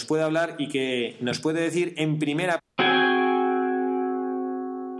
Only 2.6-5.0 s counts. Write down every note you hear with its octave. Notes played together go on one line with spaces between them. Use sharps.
C4 F#4 G#4 G5 G#5